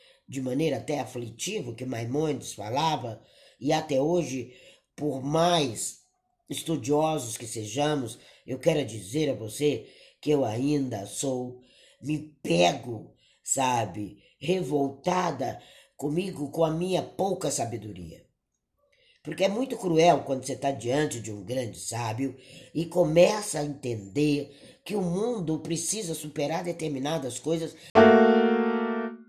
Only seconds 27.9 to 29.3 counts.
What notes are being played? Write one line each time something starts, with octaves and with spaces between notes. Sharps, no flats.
A3 A#3 F#4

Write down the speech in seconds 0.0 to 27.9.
de maneira até aflitiva, o que Maimonides falava, e até hoje, por mais estudiosos que sejamos, eu quero dizer a você que eu ainda sou, me pego, sabe, revoltada comigo com a minha pouca sabedoria. Porque é muito cruel quando você está diante de um grande sábio e começa a entender que o mundo precisa superar determinadas coisas